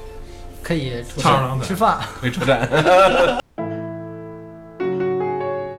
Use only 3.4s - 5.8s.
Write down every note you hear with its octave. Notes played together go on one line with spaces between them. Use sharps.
A2 E3 E4
C#3 F#3 F#4
F#4
G#4
C#5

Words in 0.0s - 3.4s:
可以出翘二郎腿吃饭，回车站，